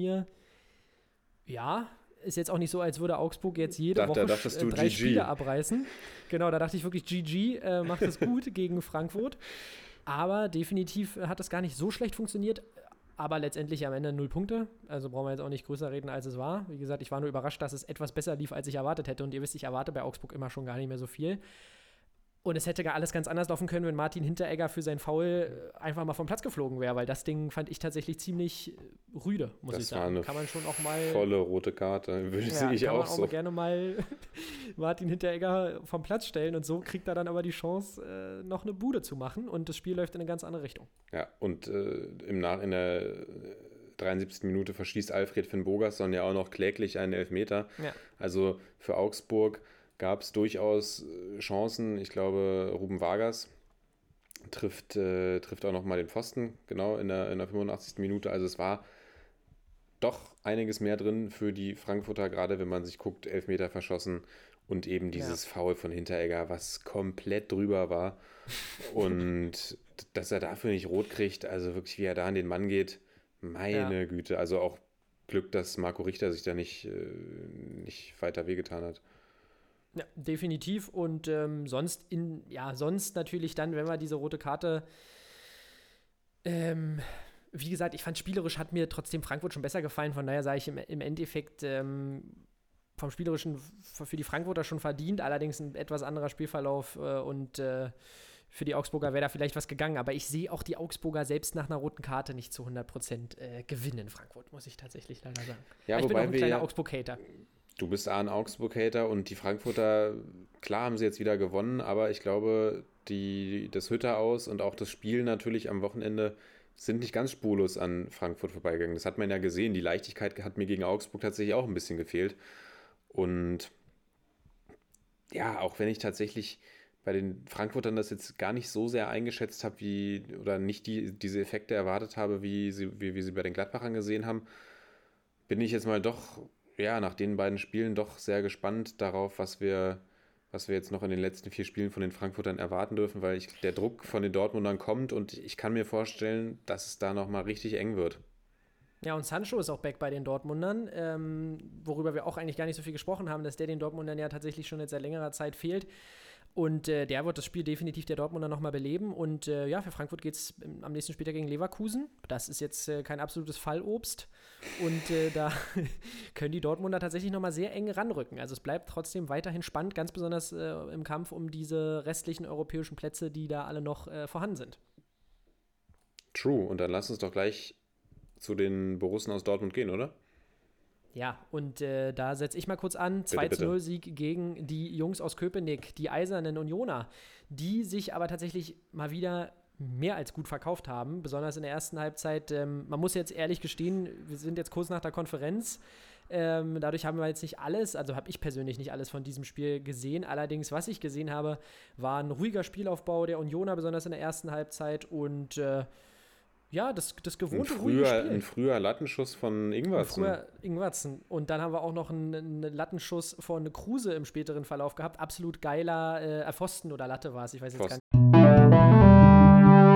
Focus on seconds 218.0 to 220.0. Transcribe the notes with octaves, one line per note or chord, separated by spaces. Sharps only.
B2
E3 G3
D3
B2
E3
B2
A3
E2 G3
D3
D3
D3